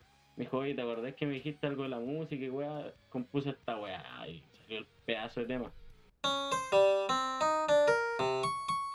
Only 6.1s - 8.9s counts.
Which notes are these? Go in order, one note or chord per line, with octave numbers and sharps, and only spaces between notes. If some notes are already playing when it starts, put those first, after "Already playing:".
C#4
C5
G3
C4
D#4
D4
A#4
C3
C#6
C#6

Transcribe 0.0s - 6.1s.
Me dijo, oye, ¿te acordás que me dijiste algo de la música y weá? Compuse esta weá y salió el pedazo de tema.